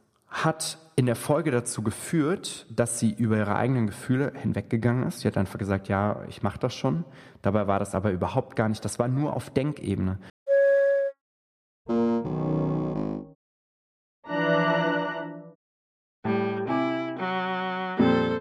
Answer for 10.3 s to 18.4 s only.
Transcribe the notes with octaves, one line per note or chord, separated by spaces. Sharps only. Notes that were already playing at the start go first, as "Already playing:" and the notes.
C#5
A#2 A#3
B1 D#3 C#4
G#1
E3 F3 D4 E5 A#5 F#6
A2 G3
C3 E4 G#5 D6
F#3
F2 A#2 G3 A4 C5